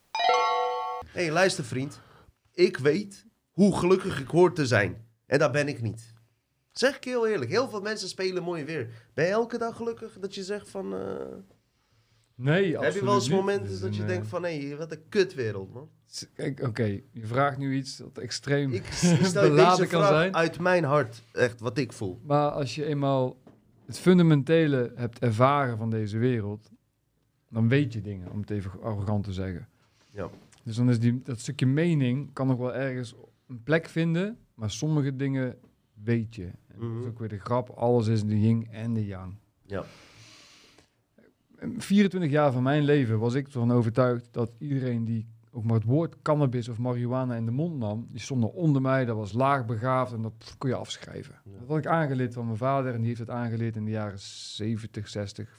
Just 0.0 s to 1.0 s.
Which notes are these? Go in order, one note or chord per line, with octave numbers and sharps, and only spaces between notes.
B4 F5 F#5 A5 C#6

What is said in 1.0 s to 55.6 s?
Hé, hey, luister vriend. Ik weet hoe gelukkig ik hoor te zijn. En dat ben ik niet. Zeg ik je heel eerlijk. Heel veel mensen spelen mooi weer. Ben je elke dag gelukkig dat je zegt van... eh, Nee, heb je wel eens niet. momenten is dat je denkt eh, van... Hé, hey, wat een kutwereld, man. oké, je vraagt nu iets dat extreem Ik beladen deze kan vraag zijn. uit mijn hart. Echt, wat ik voel. Maar als je eenmaal het fundamentele hebt ervaren van deze wereld, dan weet je dingen, om het even arrogant te zeggen. Ja. Dus dan is die, dat stukje mening kan nog wel ergens een plek vinden, maar sommige dingen weet je. En dat is Mhm. ook weer de grap, alles is de yin en de yang. Ja. 24 jaar van mijn leven was ik ervan overtuigd dat iedereen die ook maar het woord cannabis of marihuana in de mond nam, die stonden onder mij, dat was laagbegaafd en dat kon je afschrijven. Ja. Dat had ik aangeleerd van mijn vader en die heeft het aangeleerd in de jaren 70, 60.